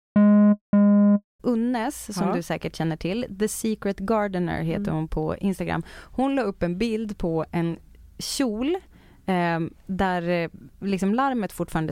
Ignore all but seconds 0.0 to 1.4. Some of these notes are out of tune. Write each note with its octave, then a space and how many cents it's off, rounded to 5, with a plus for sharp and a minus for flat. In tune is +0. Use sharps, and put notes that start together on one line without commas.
G#3 +0
G#3 -25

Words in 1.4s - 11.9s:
Unnes, som Ja. du säkert känner till, The Secret Gardener heter Mm. hon på Instagram. Hon la upp en bild på en kjol eh, där liksom larmet fortfarande